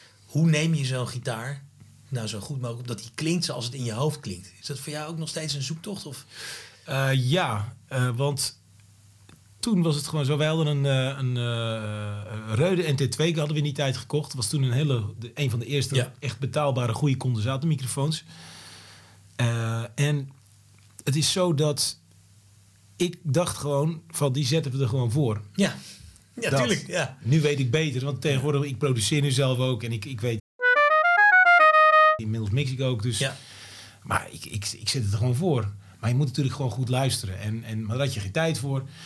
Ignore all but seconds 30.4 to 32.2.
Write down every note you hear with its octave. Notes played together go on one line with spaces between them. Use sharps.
B4
D5
D#5
F5
G#5
F#5
F5
D#5
D#5
D#5